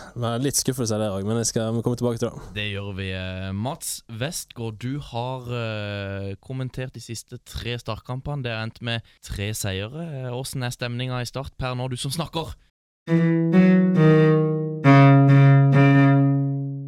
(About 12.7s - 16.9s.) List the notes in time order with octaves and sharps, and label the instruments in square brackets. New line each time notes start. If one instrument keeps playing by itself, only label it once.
[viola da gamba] E3
F#3
D#3
C#3
C#3
C#3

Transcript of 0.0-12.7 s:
Det var litt skuffelse der òg, men jeg skal komme tilbake til det. Det gjør vi. eh, Mats Westgård, du har eh, kommentert de siste tre startkampene. Det har endt med tre seire. Åssen er stemninga i Start per nå, du som snakker,